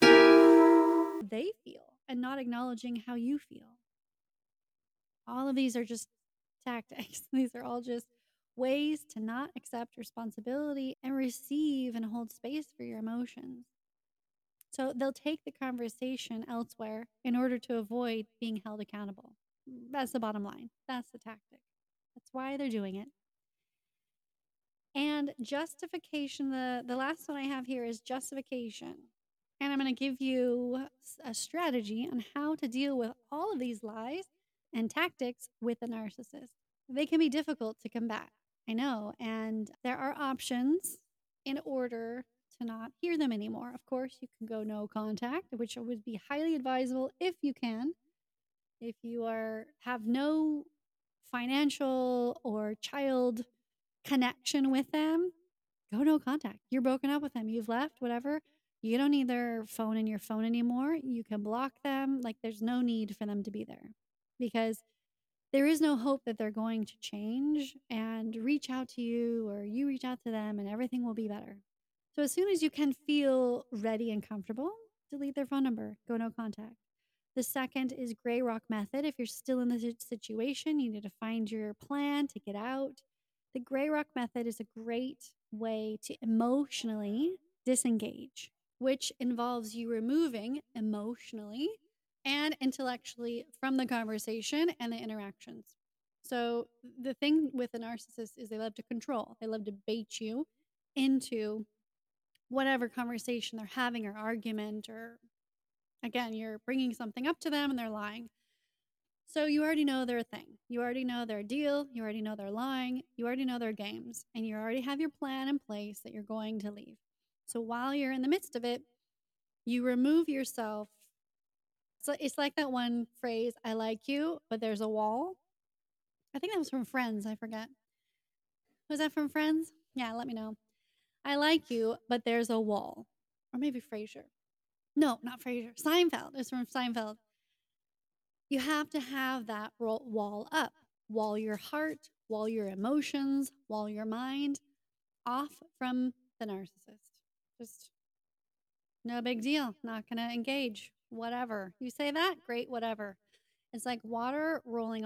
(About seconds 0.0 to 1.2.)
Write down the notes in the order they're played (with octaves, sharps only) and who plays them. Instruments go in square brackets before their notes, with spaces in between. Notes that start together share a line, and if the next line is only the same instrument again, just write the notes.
[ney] E4 [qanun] G4 A#4 G#5